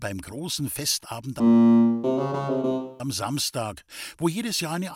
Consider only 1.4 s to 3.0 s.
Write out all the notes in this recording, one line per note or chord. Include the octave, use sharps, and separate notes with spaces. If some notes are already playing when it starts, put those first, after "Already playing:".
Already playing: A#2
C3
C#3
C#3
C3
C3